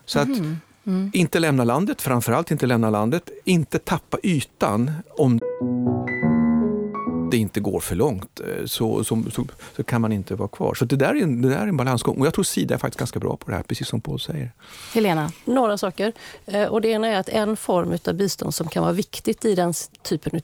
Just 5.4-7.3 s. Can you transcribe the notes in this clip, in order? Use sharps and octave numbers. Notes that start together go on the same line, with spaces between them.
B4
B2
B1
B6
D#2
G#3
C#6
E2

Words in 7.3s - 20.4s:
det inte går för långt. Eh, så, så, så, så kan man inte vara kvar. Så det där, är en, det där är en balansgång. Och jag tror Sida är faktiskt ganska bra på det här, precis som Paul säger. Helena? Några saker. Eh, och det ena är att en form av bistånd som kan vara viktigt i den typen